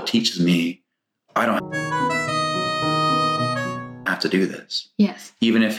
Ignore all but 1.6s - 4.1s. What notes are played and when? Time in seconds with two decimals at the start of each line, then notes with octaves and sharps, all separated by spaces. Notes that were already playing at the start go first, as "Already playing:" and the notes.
Already playing: D#3 F#3
1.72 D#3 C#5
1.90 B4
2.00 B3
2.09 E5
2.27 D#3 D#5
2.54 F#3
2.82 D#3
3.10 B3
3.37 B2 D#5
3.56 C#5
3.64 F#3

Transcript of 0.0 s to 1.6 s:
teaches me I don't